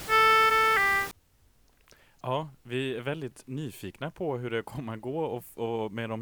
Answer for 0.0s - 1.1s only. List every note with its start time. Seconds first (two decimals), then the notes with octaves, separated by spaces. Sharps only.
0.10 A4
0.51 A4
0.77 G4